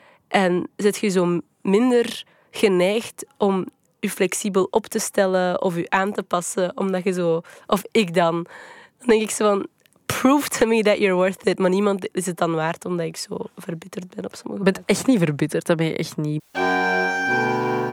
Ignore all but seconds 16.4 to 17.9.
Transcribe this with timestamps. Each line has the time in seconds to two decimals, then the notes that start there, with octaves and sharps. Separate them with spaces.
16.55 F#2 G5
17.24 D2 B2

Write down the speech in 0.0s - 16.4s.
en zit je zo minder geneigd om je flexibel op te stellen of je aan te passen, omdat je zo, of ik dan, dan denk ik zo van, prove to me that you're worth it, maar niemand is het dan waard omdat ik zo verbitterd ben op sommige Ik ben echt niet verbitterd, dat ben je echt niet.